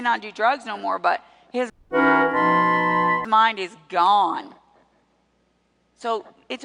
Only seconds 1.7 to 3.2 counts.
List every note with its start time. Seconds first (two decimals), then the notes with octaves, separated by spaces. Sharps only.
1.93 E3 C#4 D#4 F#4 A#4 B4
2.33 B2 F3 D#4 A5 B5 C6